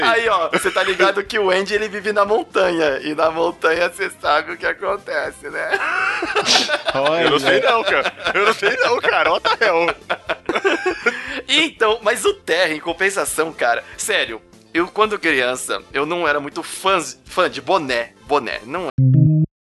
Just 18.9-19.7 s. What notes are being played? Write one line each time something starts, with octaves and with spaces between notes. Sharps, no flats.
C3
D#3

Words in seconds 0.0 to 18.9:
aí. Aí, ó, você tá ligado que o Andy ele vive na montanha. E na montanha você sabe o que acontece, né? olha, Eu não sei não, cara. Eu não sei não, cara. What the hell? Então, mas o Terra, em compensação, cara, sério, eu quando criança, eu não era muito fã, fã de boné, boné, não